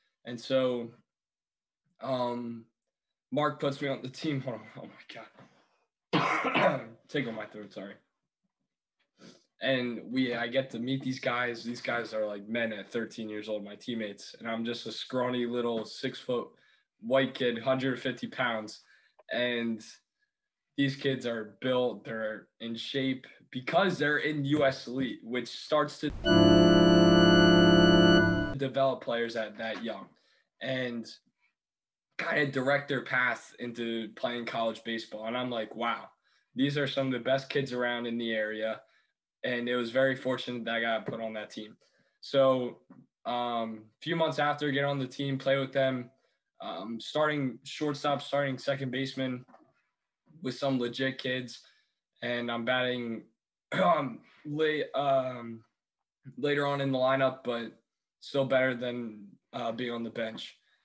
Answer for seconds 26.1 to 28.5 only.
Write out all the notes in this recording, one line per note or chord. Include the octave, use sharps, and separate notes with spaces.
G#2 F3 D4 E4 F#6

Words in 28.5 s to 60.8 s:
develop players at that young, and kind of direct their path into playing college baseball. And I'm like, wow, these are some of the best kids around in the area. And it was very fortunate that I got put on that team. So um, a few months after, get on the team, play with them, um, starting shortstop, starting second baseman with some legit kids, and I'm batting um, late um, later on in the lineup, but still better than uh, being on the bench.